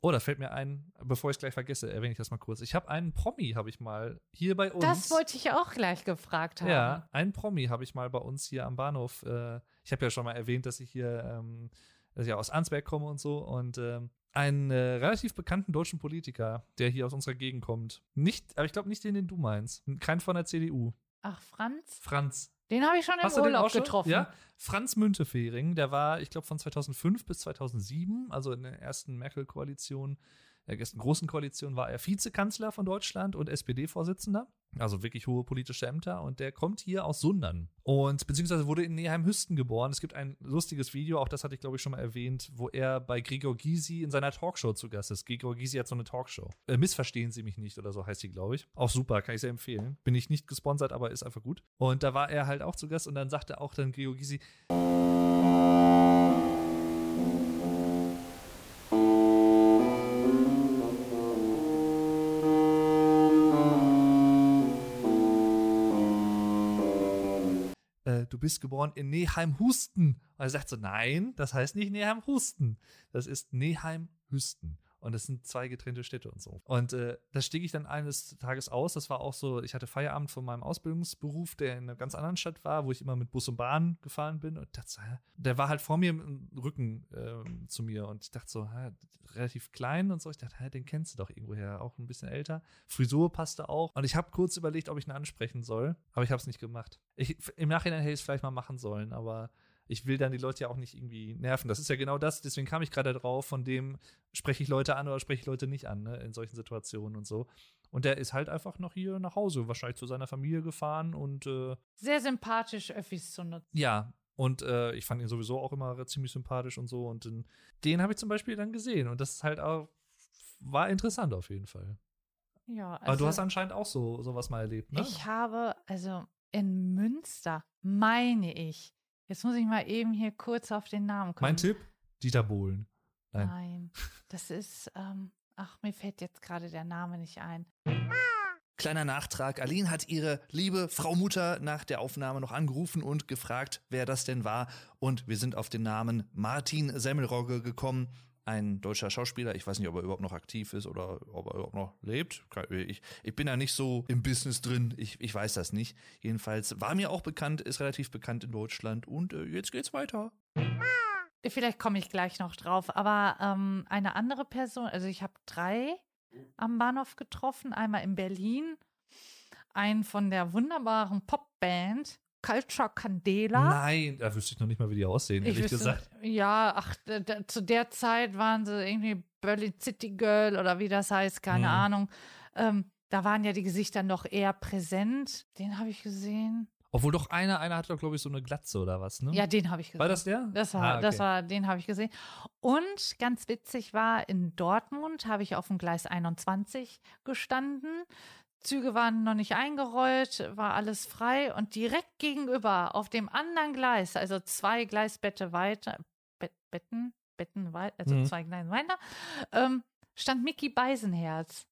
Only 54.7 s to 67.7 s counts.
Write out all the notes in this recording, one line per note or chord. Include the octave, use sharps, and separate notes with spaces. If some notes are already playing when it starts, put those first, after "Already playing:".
Already playing: F2
F2
E2
F2
E2
F2
A2
B2
C3
C#3
C3
A#2
B2
A#2
A2
D#3
D#3
D#3
D3
C#3
B2
A2
G#2
G2
G2
G2
F#2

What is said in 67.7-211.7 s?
äh, du bist geboren in Neheim-Husten. Und er sagt so, nein, das heißt nicht Neheim-Husten. Das ist Neheim-Hüsten. Und das sind zwei getrennte Städte und so. Und äh, das stieg ich dann eines Tages aus. Das war auch so, ich hatte Feierabend von meinem Ausbildungsberuf, der in einer ganz anderen Stadt war, wo ich immer mit Bus und Bahn gefahren bin. Und dachte, der war halt vor mir im Rücken äh, zu mir. Und ich dachte so, hä, relativ klein und so. Ich dachte, hä, den kennst du doch irgendwoher, auch ein bisschen älter. Frisur passte auch. Und ich habe kurz überlegt, ob ich ihn ansprechen soll, aber ich habe es nicht gemacht. Ich, Im Nachhinein hätte ich es vielleicht mal machen sollen, aber ich will dann die Leute ja auch nicht irgendwie nerven. Das ist ja genau das, deswegen kam ich gerade drauf, von dem spreche ich Leute an oder spreche ich Leute nicht an, ne, in solchen Situationen und so. Und der ist halt einfach noch hier nach Hause, wahrscheinlich zu seiner Familie gefahren und äh, Sehr sympathisch, Öffis zu nutzen. ja, und äh, ich fand ihn sowieso auch immer ziemlich sympathisch und so. Und den, den habe ich zum Beispiel dann gesehen. Und das ist halt auch, war interessant auf jeden Fall. Ja, also Aber du hast anscheinend auch so sowas mal erlebt, ne? Ich habe, also in Münster, meine ich, jetzt muss ich mal eben hier kurz auf den Namen kommen. mein Tipp, Dieter Bohlen. Nein. Nein, das ist, ähm, ach, mir fällt jetzt gerade der Name nicht ein. Kleiner Nachtrag. Aline hat ihre liebe Frau Mutter nach der Aufnahme noch angerufen und gefragt, wer das denn war. Und wir sind auf den Namen Martin Semmelrogge gekommen. Ein deutscher Schauspieler. Ich weiß nicht, ob er überhaupt noch aktiv ist oder ob er überhaupt noch lebt. Ich, ich bin da nicht so im Business drin. Ich, ich weiß das nicht. Jedenfalls war mir auch bekannt, ist relativ bekannt in Deutschland. Und äh, jetzt geht's weiter. Vielleicht komme ich gleich noch drauf, aber ähm, eine andere Person, also ich habe drei am Bahnhof getroffen, einmal in Berlin, einen von der wunderbaren Popband Culture Candela. Nein, da wüsste ich noch nicht mal, wie die aussehen, ehrlich wüsste- gesagt. Ja, ach, zu der Zeit waren sie irgendwie Berlin City Girl oder wie das heißt, keine Mhm. Ahnung. Ähm, da waren ja die Gesichter noch eher präsent. Den habe ich gesehen. Obwohl doch einer, einer hat doch, glaube ich, so eine Glatze oder was, ne? Ja, den habe ich gesehen. War das der? Das war, Ah, okay. das war, den habe ich gesehen. Und ganz witzig war, in Dortmund habe ich auf dem Gleis 21 gestanden. Züge waren noch nicht eingerollt, war alles frei und direkt gegenüber auf dem anderen Gleis, also zwei Gleisbette weiter, Bet, Betten, Betten weiter, also Mhm. zwei Gleise weiter, ähm, stand Mickey Beisenherz.